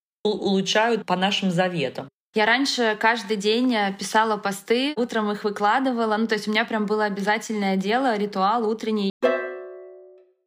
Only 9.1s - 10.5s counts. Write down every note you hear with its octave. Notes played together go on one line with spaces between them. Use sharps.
F#4 C5 D5 E5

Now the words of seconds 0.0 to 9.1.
улучшают по нашим заветам. Я раньше каждый день э, писала посты, утром их выкладывала. Ну, то есть у меня прям было обязательное дело, ритуал утренний.